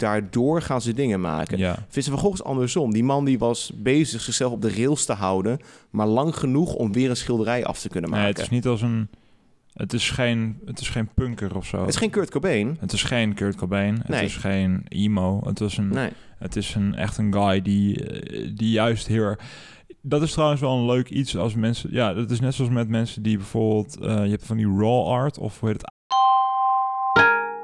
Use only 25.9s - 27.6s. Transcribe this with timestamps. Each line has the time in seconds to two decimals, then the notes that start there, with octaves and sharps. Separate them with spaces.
26.11 G5 C6
27.16 A#4 G#5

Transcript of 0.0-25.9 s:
daardoor gaan ze dingen maken. Ja. Vincent van Gogh is andersom. Die man die was bezig zichzelf op de rails te houden... maar lang genoeg om weer een schilderij af te kunnen maken. Nee, het is niet als een... Het is geen, het is geen punker of zo. Het is geen Kurt Cobain. Het is geen Kurt Cobain. Het is geen emo. Het is een, Nee. Het is een echt een guy die, eh, die juist heel erg... Dat is trouwens wel een leuk iets als mensen... Ja, dat is net zoals met mensen die bijvoorbeeld... eh, je hebt van die raw art of hoe heet het?